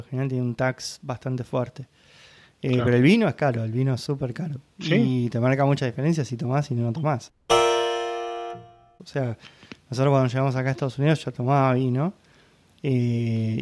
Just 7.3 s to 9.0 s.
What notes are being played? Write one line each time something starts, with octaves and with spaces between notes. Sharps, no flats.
F4 A#4 D5 E5 G5 D6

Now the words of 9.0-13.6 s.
O sea, nosotros cuando llegamos acá a Estados Unidos yo tomaba vino. Eh,